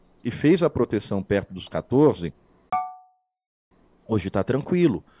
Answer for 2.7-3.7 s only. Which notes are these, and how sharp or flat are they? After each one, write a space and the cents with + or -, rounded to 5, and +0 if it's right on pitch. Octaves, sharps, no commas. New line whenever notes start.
F#5 +0 A5 +5 D6 +0